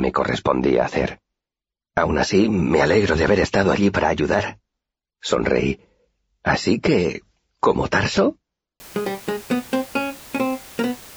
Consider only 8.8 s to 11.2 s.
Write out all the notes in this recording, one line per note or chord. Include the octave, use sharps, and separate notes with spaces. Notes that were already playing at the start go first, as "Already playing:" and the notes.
G#3
G3
G#3
B3
C4
C#4
C#4
C4
A#3
B3